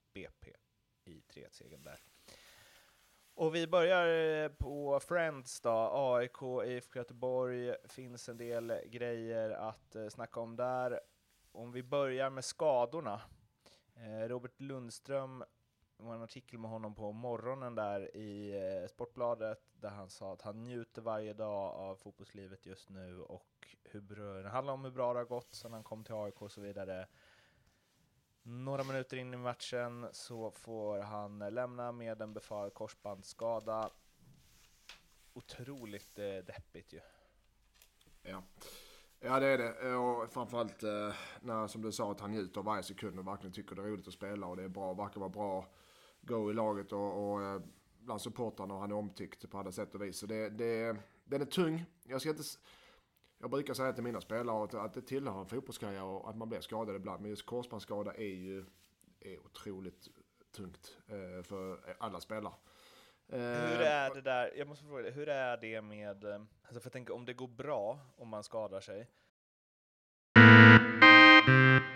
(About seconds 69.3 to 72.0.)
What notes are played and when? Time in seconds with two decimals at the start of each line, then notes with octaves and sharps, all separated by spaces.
70.36 A2 A#3 B3
71.02 D#4 C5 G5 C6
71.47 C3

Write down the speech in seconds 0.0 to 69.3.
BP i 3-1-segern där. Och vi börjar eh, på Friends då, AIK, IFK Göteborg, finns en del grejer att snacka om där. Om vi börjar med skadorna. Eh, Robert Lundström, det var en artikel med honom på morgonen där i eh, Sportbladet där han sa att han njuter varje dag av fotbollslivet just nu och hur bra, det handlar om hur bra det har gått sedan han kom till AIK och så vidare. Några minuter in i matchen så får han eh, lämna med en befarad korsbandsskada. Otroligt eh, deppigt ju. Ja ja, det är det. Och framförallt eh, när, som du sa, att han njuter av varje sekund och verkligen tycker det är roligt att spela och det är bra, verkar vara bra go i laget och, och eh, bland supportrarna och han är omtyckt på alla sätt och vis. Så det, det, den är tung. Jag ska inte... Jag brukar säga till mina spelare att, att det tillhör en fotbollskarriär och att man blir skadad ibland. Men just korsbandsskada är ju är otroligt tungt eh, för alla spelare. Eh, Hur är det där, jag måste fråga dig, hur är det med, eh, alltså för jag tänker om det går bra om man skadar sig,